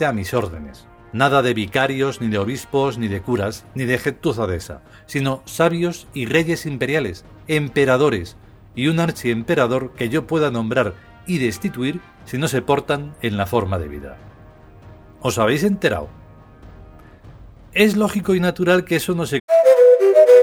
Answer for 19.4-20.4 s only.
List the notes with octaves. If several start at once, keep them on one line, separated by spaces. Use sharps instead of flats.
E5
C5
B4
G4
D#5
B4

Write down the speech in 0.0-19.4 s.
a mis órdenes. Nada de vicarios, ni de obispos, ni de curas, ni de gentuza sino sabios y reyes imperiales, emperadores, y un archiemperador que yo pueda nombrar y destituir si no se portan en la forma de vida. ¿Os habéis enterado? Es lógico y natural que eso no se